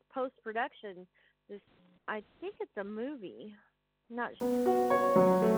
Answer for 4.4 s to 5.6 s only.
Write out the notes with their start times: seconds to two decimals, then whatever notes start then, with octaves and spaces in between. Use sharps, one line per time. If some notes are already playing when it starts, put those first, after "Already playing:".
4.41 B3
4.66 F#4
4.90 C#5
5.16 F#3
5.42 A3